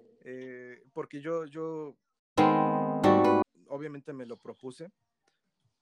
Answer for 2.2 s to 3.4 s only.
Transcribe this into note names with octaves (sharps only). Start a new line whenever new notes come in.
D#3 G#3 B3 C4
G#2 G3 A3 F#4
B4